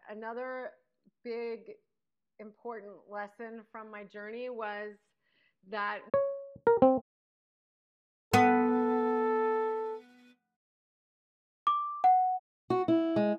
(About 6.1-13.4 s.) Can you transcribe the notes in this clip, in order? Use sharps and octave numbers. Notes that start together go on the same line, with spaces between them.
C#5
A#4
C4
B3 A4
D6
F#5
F#4
E4
G#3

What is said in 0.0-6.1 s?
another big important lesson from my journey was that